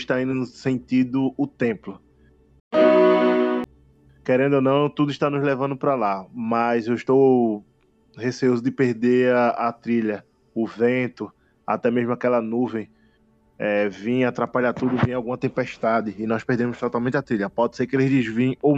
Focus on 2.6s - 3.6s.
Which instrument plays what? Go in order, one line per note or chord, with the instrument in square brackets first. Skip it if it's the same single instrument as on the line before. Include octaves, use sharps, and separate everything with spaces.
[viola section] F#3 B3 [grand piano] D#4